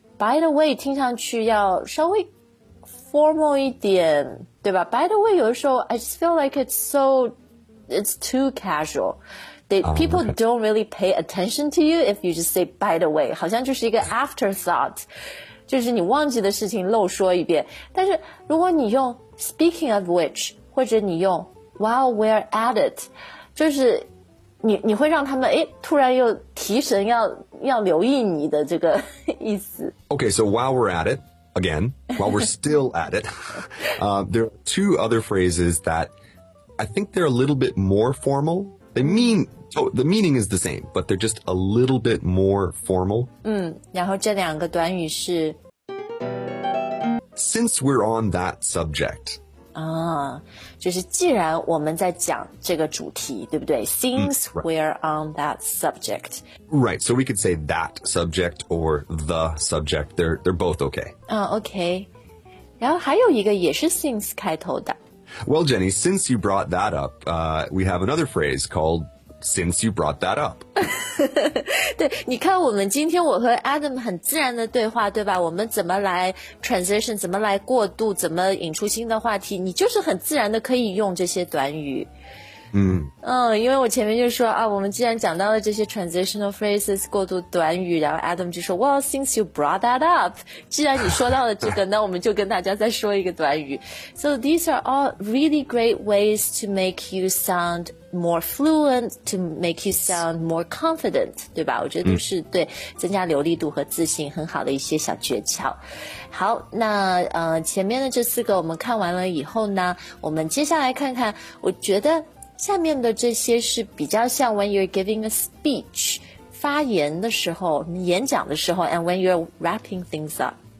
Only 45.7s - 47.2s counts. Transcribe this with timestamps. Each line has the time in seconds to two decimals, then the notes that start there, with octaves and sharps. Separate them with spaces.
45.89 G4
45.98 G#4
46.09 A#4
46.20 E2 B2 G3 B4
46.48 C#5
46.63 G5
46.74 E5
46.91 E5
47.01 D#3 A#3 G5